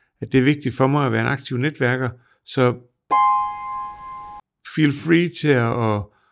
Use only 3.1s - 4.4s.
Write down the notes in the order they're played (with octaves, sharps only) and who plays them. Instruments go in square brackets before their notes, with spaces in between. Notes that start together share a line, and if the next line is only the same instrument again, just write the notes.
[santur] G#5 C6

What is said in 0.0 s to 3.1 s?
at det er vigtigt for mig at være en aktiv netværker, så